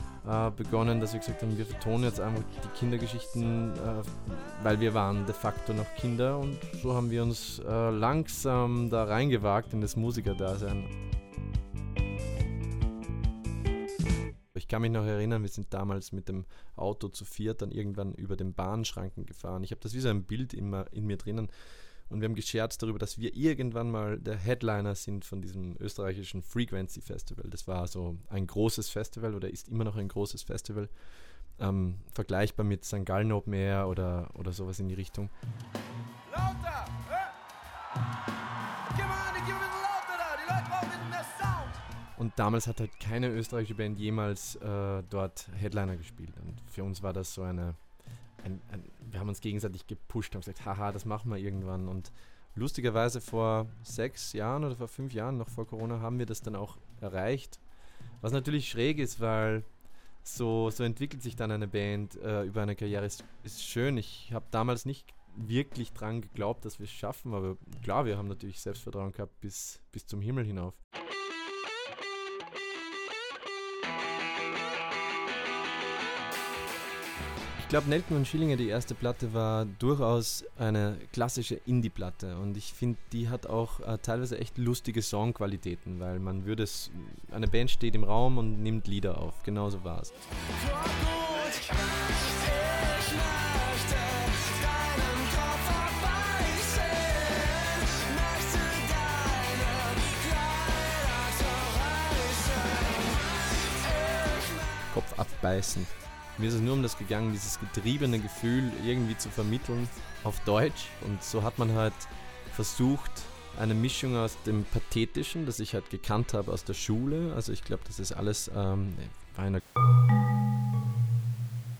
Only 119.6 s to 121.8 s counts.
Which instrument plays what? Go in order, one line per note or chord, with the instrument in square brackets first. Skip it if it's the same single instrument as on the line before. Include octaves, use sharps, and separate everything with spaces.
[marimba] B2
G#3
A#2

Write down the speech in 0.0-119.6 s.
äh, begonnen, dass wir gesagt haben, wir vertonen jetzt einfach die Kindergeschichten, äh, weil wir waren de facto noch Kinder und so haben wir uns äh, langsam da reingewagt in das Musikerdasein. Ich kann mich noch erinnern, wir sind damals mit dem Auto zu viert dann irgendwann über den Bahnschranken gefahren. Ich habe das wie so ein Bild immer in mir drinnen und wir haben gescherzt darüber, dass wir irgendwann mal der Headliner sind von diesem österreichischen Frequency Festival. Das war so ein großes Festival oder ist immer noch ein großes Festival. Ähm, vergleichbar mit St. Gallen Open Air oder, oder sowas in die Richtung. Lauter! Und damals hat halt keine österreichische Band jemals äh, dort Headliner gespielt. Und für uns war das so eine ein, ein, wir haben uns gegenseitig gepusht, haben gesagt, haha, das machen wir irgendwann. Und lustigerweise vor sechs Jahren oder vor fünf Jahren, noch vor Corona, haben wir das dann auch erreicht. Was natürlich schräg ist, weil so, so entwickelt sich dann eine Band äh, über eine Karriere. Ist, ist schön. Ich habe damals nicht wirklich dran geglaubt, dass wir es schaffen, aber klar, wir haben natürlich Selbstvertrauen gehabt bis, bis zum Himmel hinauf. Glaube, Nelken und Schillinger, die erste Platte, war durchaus eine klassische Indie-Platte. Und ich finde, die hat auch äh, teilweise echt lustige Songqualitäten, weil man würde es, eine Band steht im Raum und nimmt Lieder auf. Genauso war es. Kopf abbeißen. Mir ist es nur um das gegangen, dieses getriebene Gefühl irgendwie zu vermitteln auf Deutsch. Und so hat man halt versucht, eine Mischung aus dem Pathetischen, das ich halt gekannt habe aus der Schule. Also ich glaube, das ist alles, ähm, war in der